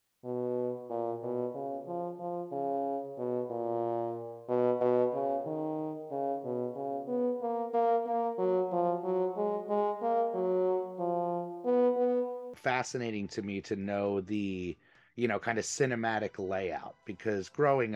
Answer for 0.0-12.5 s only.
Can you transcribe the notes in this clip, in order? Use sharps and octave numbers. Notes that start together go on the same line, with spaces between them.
B2
A#2
B2
C#3
F3
F3
C#3
B2
A#2
B2
B2
C#3
D#3
C#3
B2
C#3
B3
A#3
A#3
A#3
F#3
F3
F#3
G#3
G#3
A#3
F#3
F3
B3
B3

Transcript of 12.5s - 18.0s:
fascinating to me to know the, you know, kind of cinematic layout because growing